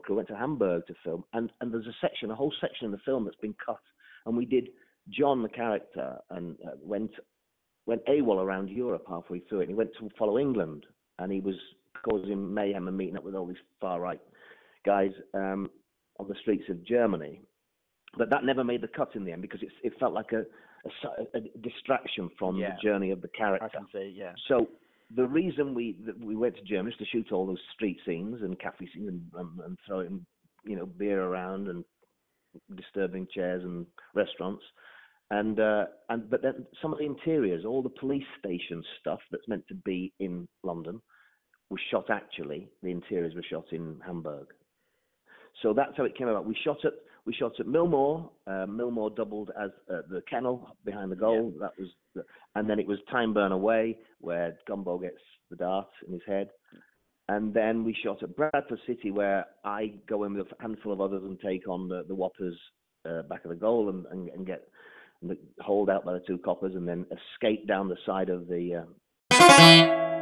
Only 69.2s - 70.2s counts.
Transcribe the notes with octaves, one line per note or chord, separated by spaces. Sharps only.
B3
F4
C#4
E3